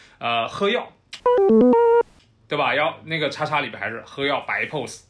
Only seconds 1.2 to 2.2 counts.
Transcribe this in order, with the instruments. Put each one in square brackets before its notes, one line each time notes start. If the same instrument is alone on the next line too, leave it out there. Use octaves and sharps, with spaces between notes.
[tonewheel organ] B4
G4
A3
B3
A#4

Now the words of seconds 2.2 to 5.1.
对吧？要那个叉叉里边还是喝药白 pose，